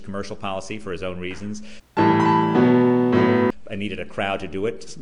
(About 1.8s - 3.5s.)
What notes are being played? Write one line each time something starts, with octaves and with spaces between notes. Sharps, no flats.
A2 E3 G3 A5
B5
A5
B2 F#3 B3
A2 F#3 B3